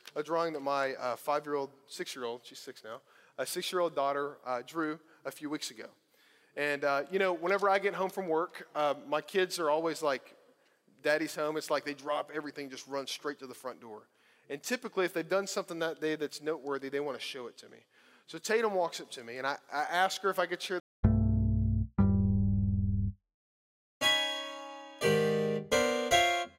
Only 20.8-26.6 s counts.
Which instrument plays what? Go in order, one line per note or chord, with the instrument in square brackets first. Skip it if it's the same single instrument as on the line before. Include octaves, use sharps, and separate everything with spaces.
[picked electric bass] B1 G2 A3
D#1 E2 G2 G3
[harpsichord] C#4 D#4 G#5 B5 C#6
G#2 D#3 G4 D5
B3 D4 A#4 C5
F4 C5 C#5 E5 F5 G5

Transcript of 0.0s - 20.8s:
a drawing that my uh, five year old, six year old, she's six now, a six year old daughter uh, drew a few weeks ago. And, uh, you know, whenever I get home from work, uh, my kids are always like, Daddy's home. It's like they drop everything, just run straight to the front door. And typically, if they've done something that day that's noteworthy, they want to show it to me. So Tatum walks up to me, and I, I asked her if I could share